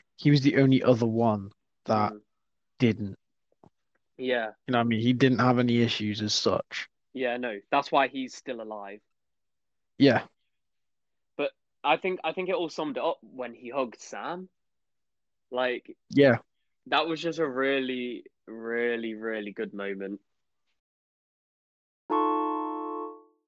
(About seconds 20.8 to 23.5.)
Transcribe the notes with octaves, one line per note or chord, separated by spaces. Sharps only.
D#4 F4 A4 A5 C6 C#6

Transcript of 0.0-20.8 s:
He was the only other one that mm, didn't. yeah, You know what I mean? He didn't have any issues as such. yeah, no. That's why he's still alive. Yeah. But I think I think it all summed it up when he hugged Sam. Like Yeah. that was just a really, really, really good moment.